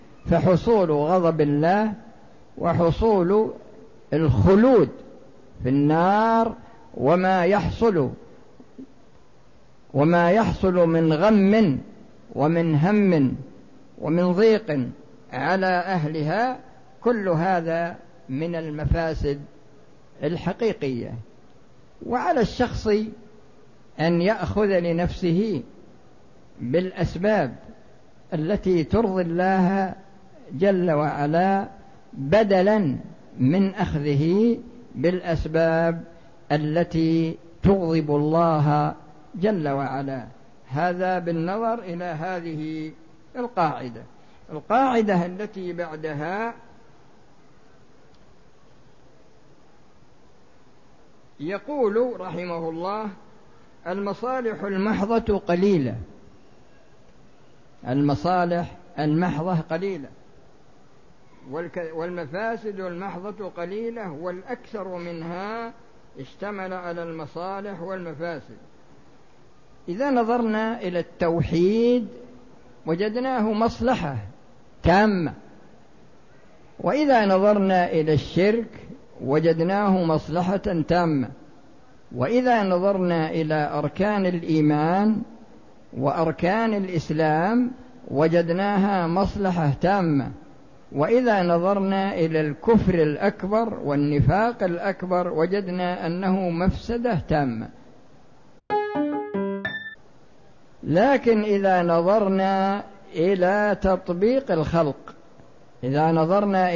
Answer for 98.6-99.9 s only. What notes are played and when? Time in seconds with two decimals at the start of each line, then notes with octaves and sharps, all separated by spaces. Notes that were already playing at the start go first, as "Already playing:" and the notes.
98.70 G#4
98.95 D4
99.12 G#4
99.34 G3
99.65 A6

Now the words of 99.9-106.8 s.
لكن إذا نظرنا إلى تطبيق الخلق إذا نظرنا